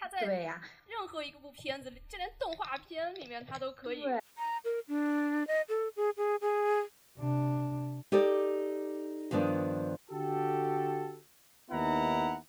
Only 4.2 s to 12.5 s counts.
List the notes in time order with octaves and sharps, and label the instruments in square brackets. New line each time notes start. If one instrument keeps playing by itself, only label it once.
[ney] A#5
A#4
D4
D#5
A4
G#4
G#4
G#4
[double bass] C3 D4
[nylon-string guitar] D#4 G4 A4 D5
G2 D#3 F3 B3 D4
[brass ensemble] D3 F#4 G4 A4
D#2 B3 D#4 E4 F#5 A#5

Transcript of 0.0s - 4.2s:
他在对呀，任何一个部片子里，就连动画片里面他都可以